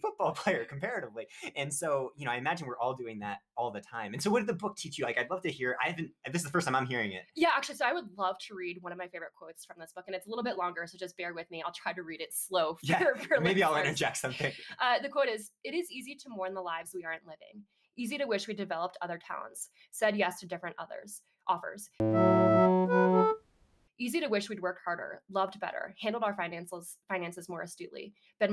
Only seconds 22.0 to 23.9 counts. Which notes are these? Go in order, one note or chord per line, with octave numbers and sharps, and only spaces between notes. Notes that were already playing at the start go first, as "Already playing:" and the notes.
Already playing: A2
F#3 E5
F#3
F#3 B4
A4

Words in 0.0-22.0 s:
football player comparatively. And so, you know, I imagine we're all doing that all the time. And so, what did the book teach you? Like, I'd love to hear. I haven't. This is the first time I'm hearing it. Yeah, actually, so I would love to read one of my favorite quotes from this book, and it's a little bit longer, so just bear with me. I'll try to read it slow. For, Yeah, for Maybe I'll interject something. Uh, the quote is It is easy to mourn the lives we aren't living. Easy to wish we developed other talents, said yes to different others offers.